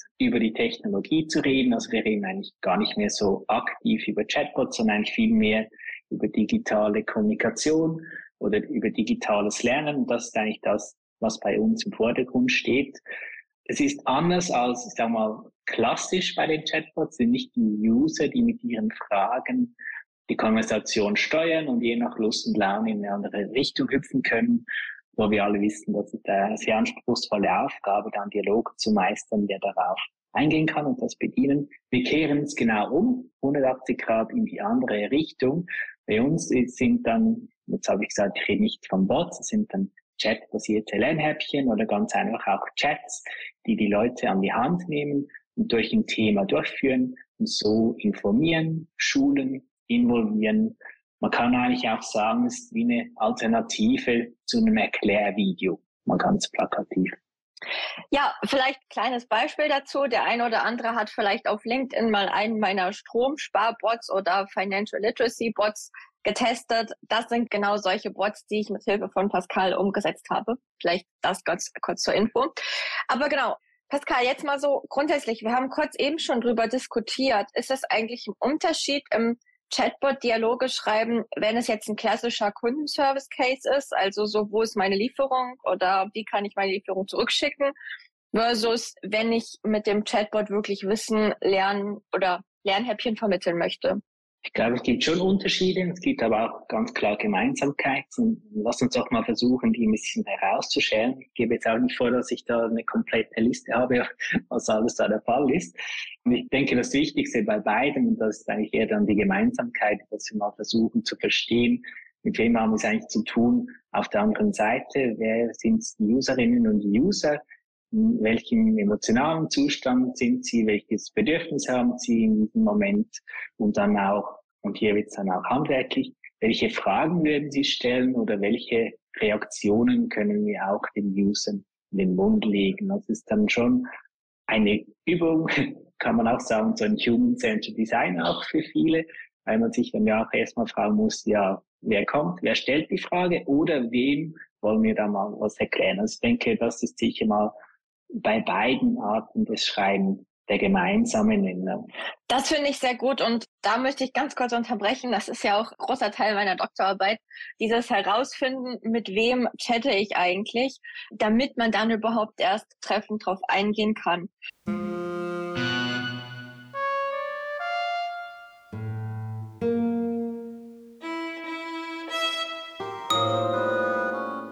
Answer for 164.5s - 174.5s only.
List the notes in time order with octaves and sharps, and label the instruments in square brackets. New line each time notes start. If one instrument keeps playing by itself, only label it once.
[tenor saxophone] F3 [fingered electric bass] G#3
[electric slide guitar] B2 [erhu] F#6
[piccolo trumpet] C#5
D5
F5
[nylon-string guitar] A2
A#3
[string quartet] E4
E4
E5
[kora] G4 [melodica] A#4 C6
[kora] A2 A#3 [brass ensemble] D#4 F4 C5 [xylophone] D#6
[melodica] G3 B3 B4
C#4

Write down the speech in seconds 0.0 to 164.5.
über die Technologie zu reden. Also wir reden eigentlich gar nicht mehr so aktiv über Chatbots, sondern eigentlich viel mehr über digitale Kommunikation oder über digitales Lernen. Das ist eigentlich das, was bei uns im Vordergrund steht. Es ist anders als, ich sag mal, klassisch bei den Chatbots, sind nicht die User, die mit ihren Fragen die Konversation steuern und je nach Lust und Laune in eine andere Richtung hüpfen können, wo wir alle wissen, dass es eine sehr anspruchsvolle Aufgabe, dann Dialog zu meistern, der darauf eingehen kann und das bedienen. Wir kehren es genau um, 180 Grad in die andere Richtung. Bei uns sind dann, jetzt habe ich gesagt, ich rede nicht von Bots, es sind dann chatbasierte Lernhäppchen oder ganz einfach auch Chats, die die Leute an die Hand nehmen und durch ein Thema durchführen und so informieren, schulen, involvieren. Man kann eigentlich auch sagen, es ist wie eine Alternative zu einem Erklärvideo, mal ganz plakativ. Ja, vielleicht kleines Beispiel dazu. Der eine oder andere hat vielleicht auf LinkedIn mal einen meiner Stromsparbots oder Financial Literacy Bots getestet. Das sind genau solche Bots, die ich mit Hilfe von Pascal umgesetzt habe. Vielleicht das ganz kurz zur Info. Aber genau, Pascal, jetzt mal so grundsätzlich. Wir haben kurz eben schon drüber diskutiert. Ist es eigentlich ein Unterschied im Chatbot-Dialoge schreiben, wenn es jetzt ein klassischer Kundenservice-Case ist, also so, wo ist meine Lieferung oder wie kann ich meine Lieferung zurückschicken, versus wenn ich mit dem Chatbot wirklich Wissen lernen oder Lernhäppchen vermitteln möchte. Ich glaube, es gibt schon Unterschiede, es gibt aber auch ganz klar Gemeinsamkeiten. Lass uns auch mal versuchen, die ein bisschen herauszuschälen. Ich gebe jetzt auch nicht vor, dass ich da eine komplette Liste habe, was alles da der Fall ist. Und ich denke, das Wichtigste bei beiden, und das ist eigentlich eher dann die Gemeinsamkeit, dass wir mal versuchen zu verstehen, mit wem haben wir es eigentlich zu tun auf der anderen Seite, wer sind die Userinnen und User, in welchem emotionalen Zustand sind sie, welches Bedürfnis haben sie in diesem Moment und dann auch, und hier wird es dann auch handwerklich, welche Fragen würden sie stellen oder welche Reaktionen können wir auch den Usern in den Mund legen. Das ist dann schon eine Übung, kann man auch sagen, so ein Human-Centered Design auch für viele, weil man sich dann ja auch erstmal fragen muss, ja, wer kommt, wer stellt die Frage oder wem wollen wir da mal was erklären. Also ich denke, das ist sicher mal bei beiden Arten des Schreibens der gemeinsame Nenner. Das finde ich sehr gut und da möchte ich ganz kurz unterbrechen. Das ist ja auch großer Teil meiner Doktorarbeit. Dieses Herausfinden, mit wem chatte ich eigentlich, damit man dann überhaupt erst treffend drauf eingehen kann.